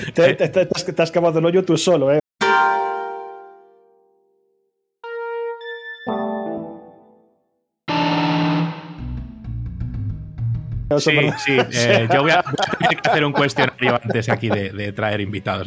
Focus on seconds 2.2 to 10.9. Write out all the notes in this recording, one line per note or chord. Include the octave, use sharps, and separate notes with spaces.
F4 G4 A#4 D5
A#4
A6
G3 A3 B3
E3
E3 D4 D#4 A5
B1
A3
A#1
F2
B2
G#1
D#3
A#2
D#3
F#1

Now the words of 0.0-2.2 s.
Te, eh, te- te has, te has cavado el hoyo tú solo, ¿eh?